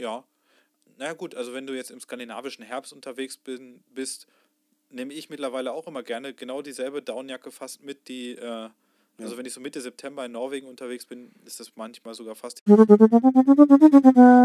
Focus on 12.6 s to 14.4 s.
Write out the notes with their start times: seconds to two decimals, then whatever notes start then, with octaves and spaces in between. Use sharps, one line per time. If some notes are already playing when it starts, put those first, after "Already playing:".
12.67 G#3
12.77 A3
12.89 G#3
12.99 A3
13.12 A#3
13.23 C4
13.35 C4
13.47 C#4
13.57 D4
13.69 C#4
13.81 D#4
13.92 C#4
14.04 C4
14.16 B3